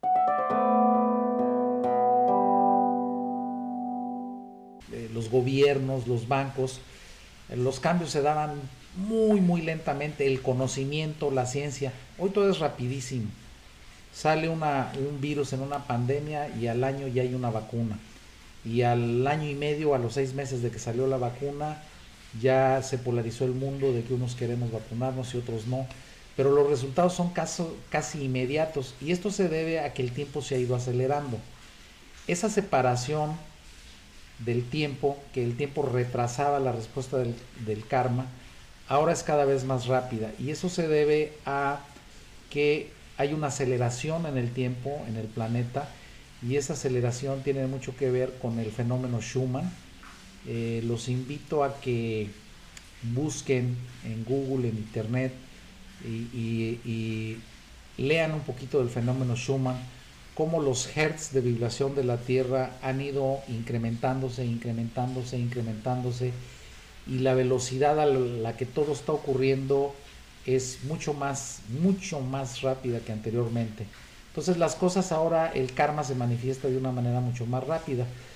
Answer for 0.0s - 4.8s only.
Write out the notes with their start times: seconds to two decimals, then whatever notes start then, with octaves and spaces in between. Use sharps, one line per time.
0.03 F#5
0.16 E5
0.27 D5
0.38 C5
0.50 A3 B3 B4
0.95 B2
1.39 B2
1.84 B2
2.28 G3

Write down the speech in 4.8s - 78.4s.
los gobiernos, los bancos los cambios se daban muy, muy lentamente, el conocimiento, la ciencia. Hoy todo es rapidísimo. Sale un virus en una pandemia y al año ya hay una vacuna. Y al año y medio, a los seis meses de que salió la vacuna, ya se polarizó el mundo de que unos queremos vacunarnos y otros no. Pero los resultados son casi inmediatos y esto se debe a que el tiempo se ha ido acelerando. Esa separación del tiempo, que el tiempo retrasaba la respuesta del, karma, ahora es cada vez más rápida. Y eso se debe a que hay una aceleración en el tiempo, en el planeta, y esa aceleración tiene mucho que ver con el fenómeno Schumann. Eh, los invito a que busquen en Google, en Internet, y lean un poquito del fenómeno Schumann cómo los hertz de vibración de la Tierra han ido incrementándose, incrementándose, incrementándose y la velocidad a la que todo está ocurriendo es mucho más, mucho más rápida que anteriormente. Entonces las cosas ahora, el karma se manifiesta de una manera mucho más rápida.